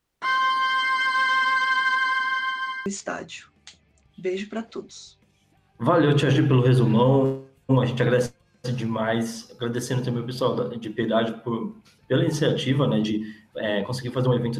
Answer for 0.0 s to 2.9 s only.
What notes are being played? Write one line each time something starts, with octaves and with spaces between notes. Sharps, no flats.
C6 G6